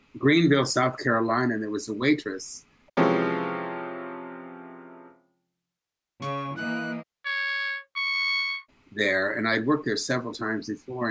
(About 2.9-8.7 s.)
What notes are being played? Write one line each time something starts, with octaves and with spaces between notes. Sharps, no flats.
C3 E3 F3 G#3 C#4
C#3 C#6
E3 A#3 D#5 F#6
C#5
C#6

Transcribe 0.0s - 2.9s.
Greenville, South Carolina, and there was a waitress